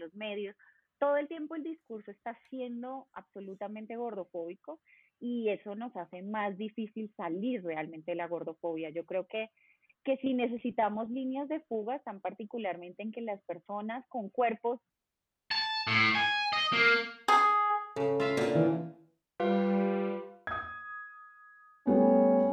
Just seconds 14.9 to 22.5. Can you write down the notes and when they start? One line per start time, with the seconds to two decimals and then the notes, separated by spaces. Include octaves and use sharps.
15.51 A5
15.87 A2
16.15 G#5
16.53 D#5
16.73 A#3
17.28 G#4
17.96 C#3 A4
18.20 F4 E5 F5
18.37 A#2 D3
18.55 D#3 E3
19.40 G3 F4 B4 F5
20.47 D#6 G#6
21.87 G3 A3 B3 C#4